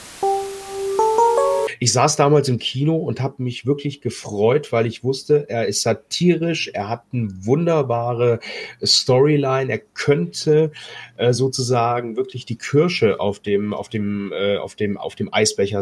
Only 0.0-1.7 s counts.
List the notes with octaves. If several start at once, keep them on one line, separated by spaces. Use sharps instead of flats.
G4
A4
A#4
C#5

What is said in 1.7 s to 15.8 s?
Ich saß damals im Kino und habe mich wirklich gefreut, weil ich wusste, er ist satirisch, er hat eine wunderbare Storyline, er könnte äh, sozusagen wirklich die Kirsche auf dem, auf dem, äh, auf dem, auf dem Eisbecher